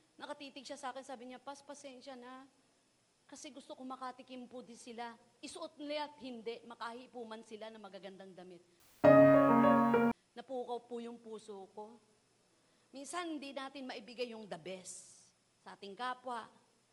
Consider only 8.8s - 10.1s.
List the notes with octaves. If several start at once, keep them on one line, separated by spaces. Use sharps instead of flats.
C#3 D#5
C#5
A#3
C#5
A#3 A#4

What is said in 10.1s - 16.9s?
Napukaw po yung puso ko. Minsan hindi natin maibigay yung the best sa ating kapwa.